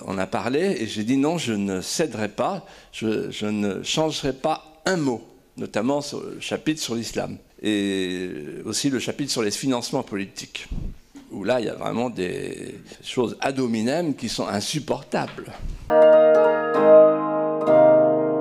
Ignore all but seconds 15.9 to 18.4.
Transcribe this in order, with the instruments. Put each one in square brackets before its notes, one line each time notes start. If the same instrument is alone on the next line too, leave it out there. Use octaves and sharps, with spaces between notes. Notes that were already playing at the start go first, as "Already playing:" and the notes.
Already playing: [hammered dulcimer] D#3 A#3
F5
D#5
G#4
A#4
D#3 G#3 C4 D#5
D#5
C3 D#3 A#3 F5